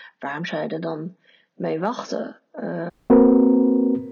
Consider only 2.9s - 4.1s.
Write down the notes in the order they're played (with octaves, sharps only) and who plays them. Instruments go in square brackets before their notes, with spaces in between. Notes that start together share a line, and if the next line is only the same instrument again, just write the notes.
[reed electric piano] A#3 C4 F#4 A#4 B4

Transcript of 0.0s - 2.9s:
Waarom zou je er dan mee wachten?